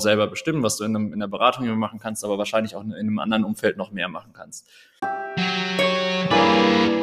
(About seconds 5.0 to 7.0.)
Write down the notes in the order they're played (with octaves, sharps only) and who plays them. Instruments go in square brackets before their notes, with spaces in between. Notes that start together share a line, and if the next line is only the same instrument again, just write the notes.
[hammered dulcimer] G4 E5
[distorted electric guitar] F#3
[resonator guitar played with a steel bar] C#5
[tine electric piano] G2 A#3 D5 [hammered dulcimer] E3 [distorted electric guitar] G#4 B4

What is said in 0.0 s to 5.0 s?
selber bestimmen, was du in, einem, in der Beratung immer machen kannst, aber wahrscheinlich auch in einem anderen Umfeld noch mehr machen kannst.